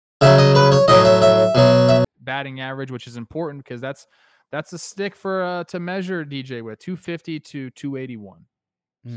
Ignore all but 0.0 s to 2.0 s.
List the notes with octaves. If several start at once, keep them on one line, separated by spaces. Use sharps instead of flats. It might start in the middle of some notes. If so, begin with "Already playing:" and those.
C#3 F#3 E5
D#5
B4
C#5
A2 F#3 D#5
E5
E5
B2 F#3
E5